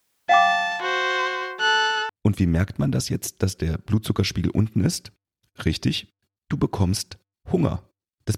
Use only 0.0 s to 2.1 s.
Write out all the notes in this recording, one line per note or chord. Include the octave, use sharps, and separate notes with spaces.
F5 G5 A5 D6
F#4 C5
A4 F#6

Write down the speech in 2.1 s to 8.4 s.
Und wie merkt man das jetzt, dass der Blutzuckerspiegel unten ist? Richtig, du bekommst Hunger. Das